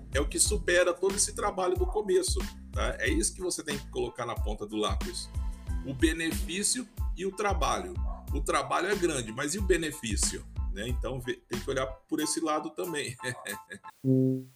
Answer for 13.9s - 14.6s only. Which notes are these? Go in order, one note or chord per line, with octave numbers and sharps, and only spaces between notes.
C3